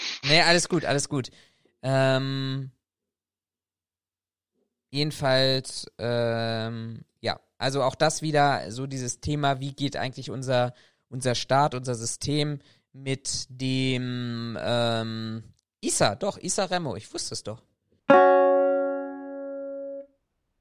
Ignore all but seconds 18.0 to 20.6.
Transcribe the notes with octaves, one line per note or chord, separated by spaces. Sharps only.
C#4 F#4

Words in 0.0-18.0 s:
Nee, alles gut, alles gut. Ähm, jedenfalls, ähm, ja, also auch das wieder so dieses Thema, wie geht eigentlich unser, unser Staat, unser System mit dem ähm, Issa, doch, Issa Remo, ich wusste es doch.